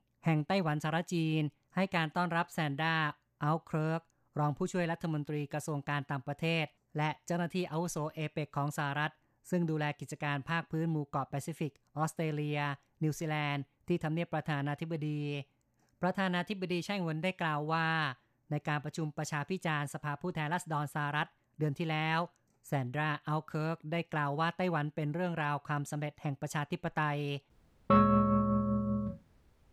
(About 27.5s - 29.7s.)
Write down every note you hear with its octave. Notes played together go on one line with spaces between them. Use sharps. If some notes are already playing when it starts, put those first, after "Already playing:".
D2 A#2 G#3 C#5 C#6 E6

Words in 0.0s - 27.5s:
แห่งไต้หวันสาธารณรัฐจีนให้การต้อนรับแซนดราอัลเคิร์กรองผู้ช่วยรัฐมนตรีกระทรวงการต่างประเทศและเจ้าหน้าที่อาวุโสเอเปกของสหรัฐซึ่งดูแลกิจการภาคพื้นหมู่เกาะแปซิฟิก ออสเตรเลียนิวซีแลนด์ ที่ทำเนียบประธานาธิบดีประธานาธิบดีไช่อิงเหวินได้กล่าวว่าในการประชุมประชาพิจารณ์สภาผู้แทนราษฎรสหรัฐ เดือนที่แล้วแซนดราอัลเคิร์กได้กล่าวว่าไต้หวันเป็นเรื่องราวความสำเร็จแห่งประชาธิปไตย